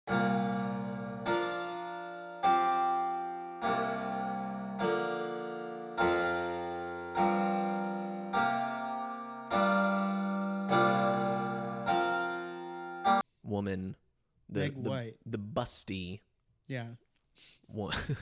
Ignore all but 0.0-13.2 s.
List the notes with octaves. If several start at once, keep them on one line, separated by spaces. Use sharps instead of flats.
C2 A#2 A#3
F3 D4 F4 A#4
F3 C4 G4 C5
C2 C3 A#3
D3 F3 A#3
F2 F3 C4 F4 A#4
G2 F3 C4 A#4
C3 A#3 G4 A#4
G2 G3 D4 F4 A#4
C2 A#2 G3 D4 F4
F3 C4 F4 A#4
G3 A#3 G4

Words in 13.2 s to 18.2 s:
woman, the Meg the, White. the busty Yeah. one,